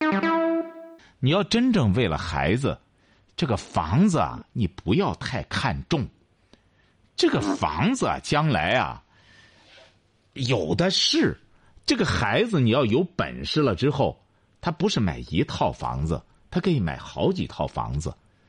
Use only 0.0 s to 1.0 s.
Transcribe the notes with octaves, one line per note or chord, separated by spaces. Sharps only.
D#4
G3
E4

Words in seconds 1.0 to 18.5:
你要真正为了孩子，这个房子啊，你不要太看重。这个房子啊，将来啊，有的是。这个孩子，你要有本事了之后，他不是买一套房子，他可以买好几套房子。